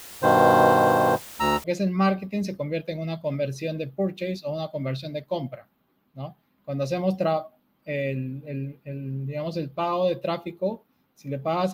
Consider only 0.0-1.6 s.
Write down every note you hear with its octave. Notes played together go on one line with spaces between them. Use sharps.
G2 B2 D#3 C5
D2 A#5 E6